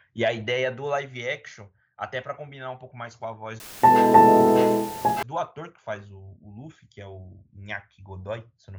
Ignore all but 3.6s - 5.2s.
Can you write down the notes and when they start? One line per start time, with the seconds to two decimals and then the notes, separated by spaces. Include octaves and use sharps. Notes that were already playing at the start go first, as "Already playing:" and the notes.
3.83 B2 G#3 B3 E4 A4 A5
4.14 A5
5.05 G#5